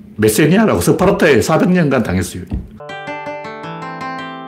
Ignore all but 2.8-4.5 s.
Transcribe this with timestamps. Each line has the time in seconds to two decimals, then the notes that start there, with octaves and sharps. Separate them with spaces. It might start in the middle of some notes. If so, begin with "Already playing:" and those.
Already playing: D3
2.89 G4
3.07 D4
3.26 D4
3.44 A3
3.63 E3
3.82 C4
4.01 C4
4.18 G4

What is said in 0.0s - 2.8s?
메세니아라고 스파르타에 400년간 당했어요.